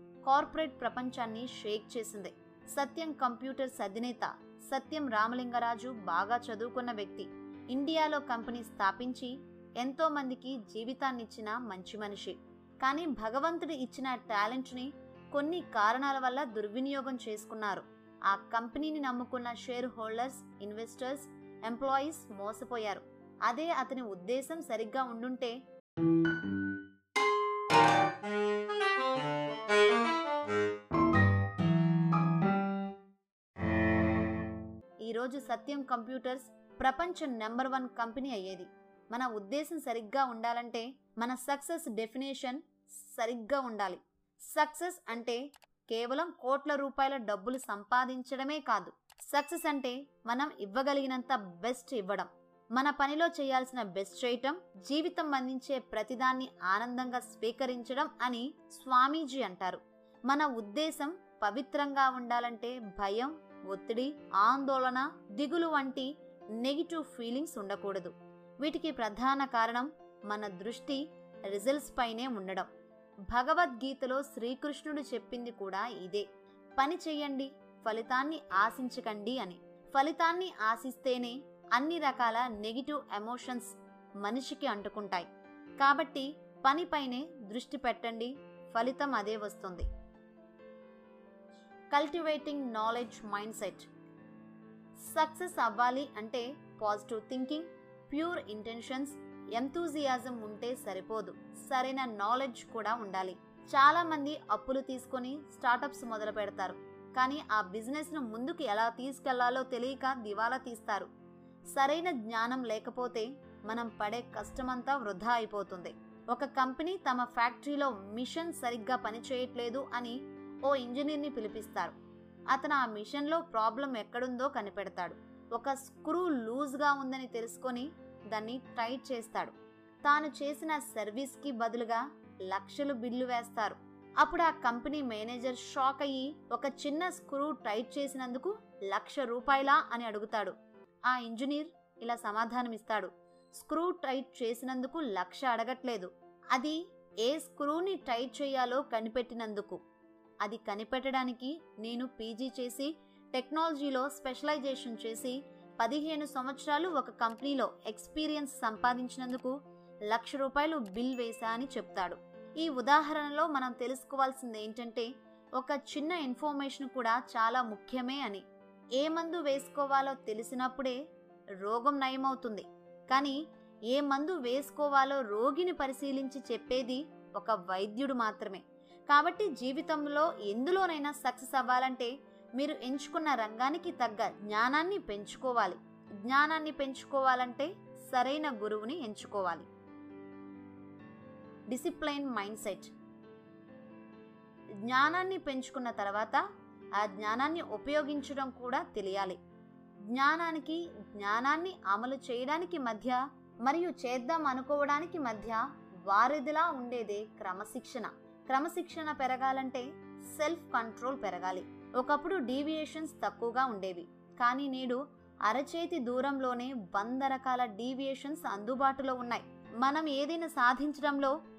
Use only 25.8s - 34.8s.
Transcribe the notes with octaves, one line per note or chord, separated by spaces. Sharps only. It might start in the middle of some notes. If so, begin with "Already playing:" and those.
E3
F#6
G2
G#4 C6
A#2 D#3 F#3 F4 A#4
D5 G5
G#3
G#4
G4
C4
D3
A3
G#3
A#3
E4
D4
G#2
D#1 E4 C6
G2 B4 D#6 A#6
E3 F#3
G#5 D6 D#6
G3 G4
F2 A2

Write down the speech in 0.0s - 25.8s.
కార్పొరేట్ ప్రపంచాన్ని షేక్ చేసింది. సత్యం కంప్యూటర్స్ అధినేత సత్యం రామలింగరాజు బాగా చదువుకున్న వ్యక్తి. ఇండియాలో కంపెనీ స్థాపించి ఎంతో మందికి జీవితాన్నిచ్చిన మంచి మనిషి. కానీ భగవంతుడు ఇచ్చిన టాలెంట్ని కొన్ని కారణాల వల్ల దుర్వినియోగం చేసుకున్నారు. ఆ కంపెనీని నమ్ముకున్న షేర్ హోల్డర్స్ ఇన్వెస్టర్స్ ఎంప్లాయీస్ మోసపోయారు. అదే అతని ఉద్దేశం సరిగ్గా ఉండుంటే